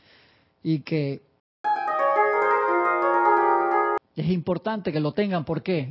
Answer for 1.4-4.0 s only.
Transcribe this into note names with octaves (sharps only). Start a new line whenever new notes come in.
G#5
G5
D#5
C#5
G#4
A#4
C5
A#4
F4
D#5
C#5
A#4
G#4
G4
G4
G#4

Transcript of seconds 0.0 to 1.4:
Y que